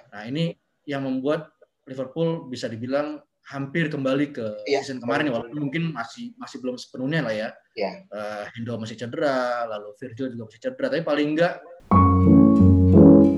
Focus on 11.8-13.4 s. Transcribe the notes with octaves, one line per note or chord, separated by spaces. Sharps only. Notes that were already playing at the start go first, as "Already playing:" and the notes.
F#2 C#6
E3 A3 C#4
F#2
E3 G#3 C#4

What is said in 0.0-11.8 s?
Nah, ini yang membuat Liverpool bisa dibilang hampir kembali ke Iya. season kemarin ya, walaupun mungkin masih masih belum sepenuhnya lah ya. Iya. Eh, Hendo masih cedera, lalu Virgil juga masih cedera, tapi paling enggak